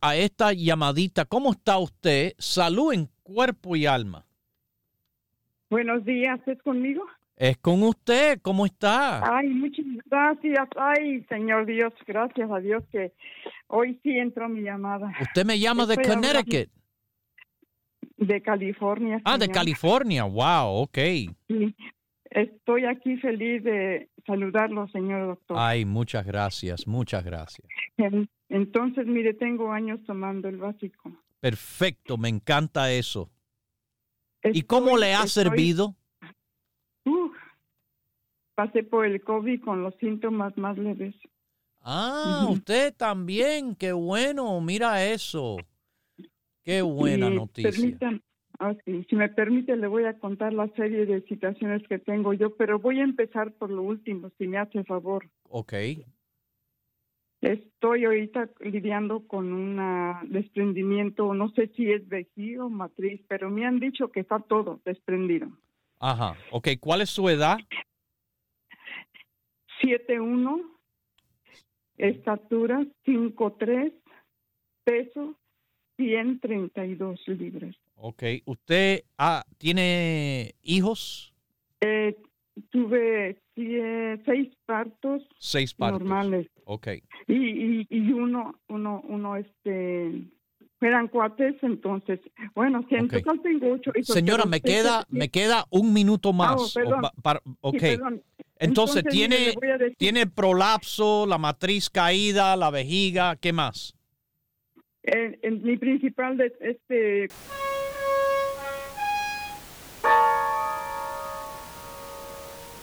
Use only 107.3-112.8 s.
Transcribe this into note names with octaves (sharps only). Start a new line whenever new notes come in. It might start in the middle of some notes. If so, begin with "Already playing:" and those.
C#5
C#5
C#4
G#5
A#4 C#5 D#5 A5